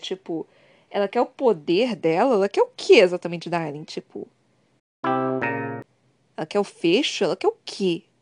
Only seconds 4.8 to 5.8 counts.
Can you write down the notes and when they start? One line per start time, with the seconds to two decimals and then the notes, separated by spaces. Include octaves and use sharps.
5.04 C3 E4 G4
5.42 A#2 C#3 A#5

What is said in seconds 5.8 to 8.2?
ela quer o fecho? Ela quer o quê?